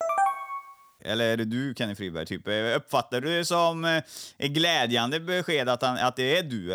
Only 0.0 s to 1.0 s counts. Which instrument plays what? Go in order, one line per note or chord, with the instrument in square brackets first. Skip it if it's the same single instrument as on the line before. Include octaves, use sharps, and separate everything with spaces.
[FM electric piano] E5
D6
G5
C#6